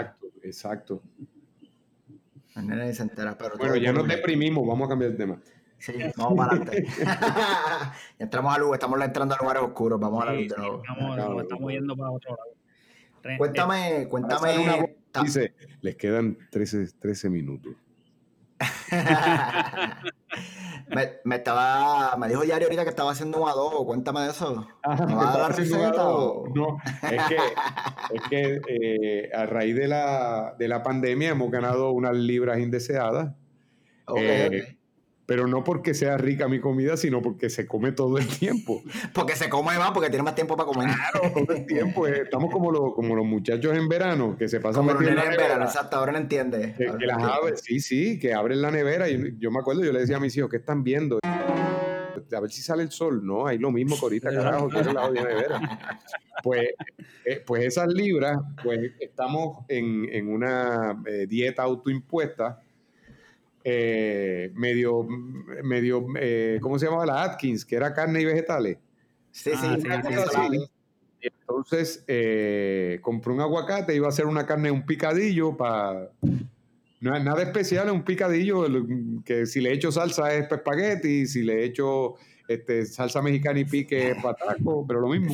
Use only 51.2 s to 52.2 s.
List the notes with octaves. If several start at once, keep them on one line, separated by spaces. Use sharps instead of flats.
F3
E4
C#4
E3
F#3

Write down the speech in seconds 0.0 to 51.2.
Exacto, exacto. El nene ni se entera. Pero bueno, ya nos deprimimos, vamos a cambiar el tema. Sí, vamos para adelante. entramos a luz, estamos entrando a lugares oscuros, vamos a la luz de nuevo. Estamos, estamos yendo para otro lado. Cuéntame, cuéntame. Dice, les quedan 13, 13 minutos. me, me, estaba, me dijo Yari ahorita que estaba haciendo un adobo, cuéntame de eso. Ah, ¿Me va a dar receta? No, es que, es que eh, a raíz de la, de la pandemia hemos ganado unas libras indeseadas. Okay, eh, pero no porque sea rica mi comida, sino porque se come todo el tiempo. porque se come más, porque tiene más tiempo para comer. Claro, todo el tiempo. Eh, estamos como, los, como los muchachos en verano, que se pasan como los en verano, exacto, ahora no entiende. Que, las abren, sí, sí, que abren la nevera. Y yo me acuerdo, yo le decía a mis hijos, ¿qué están viendo?